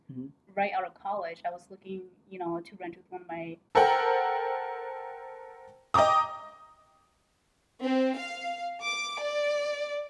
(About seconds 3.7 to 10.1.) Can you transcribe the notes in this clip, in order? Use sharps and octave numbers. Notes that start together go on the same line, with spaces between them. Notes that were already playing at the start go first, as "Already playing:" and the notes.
A4 A#4 C5 F#5 G5
D#5 G5 A#5 D6 D#6
C4
F5
D6
D5